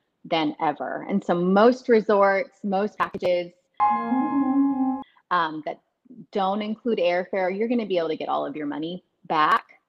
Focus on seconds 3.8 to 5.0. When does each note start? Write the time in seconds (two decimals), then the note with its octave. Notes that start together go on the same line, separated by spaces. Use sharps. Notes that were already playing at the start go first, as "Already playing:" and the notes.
Already playing: G#5 C6
3.91 A#3
4.11 C4
4.21 D#4
4.32 C#4
4.41 C4
4.52 C#4
4.72 C4